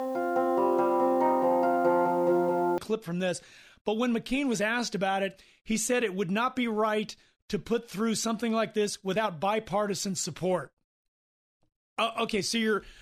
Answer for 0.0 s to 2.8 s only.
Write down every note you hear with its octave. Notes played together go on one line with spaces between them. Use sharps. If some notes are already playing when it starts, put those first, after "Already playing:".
Already playing: C4
F4
C4
G3
G3
C4
D#4
F3
F4
F3
F3
F3
F3